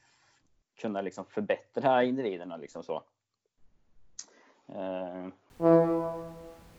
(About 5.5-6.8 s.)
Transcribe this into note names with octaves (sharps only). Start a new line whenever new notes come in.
E3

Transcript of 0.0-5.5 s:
kunna liksom förbättra individerna liksom så. Eh,